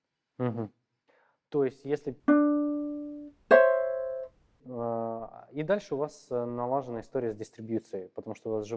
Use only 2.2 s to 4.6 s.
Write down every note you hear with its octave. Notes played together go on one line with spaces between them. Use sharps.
D4
C5 C#5 E5